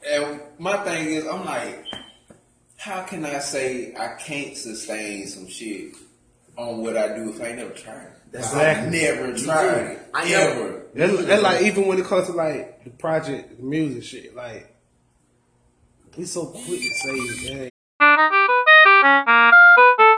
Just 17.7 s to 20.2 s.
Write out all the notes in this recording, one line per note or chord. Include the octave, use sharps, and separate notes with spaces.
D4
D#4
G4
B4
D#5
G4
C#4
A#3
F5
B4
A4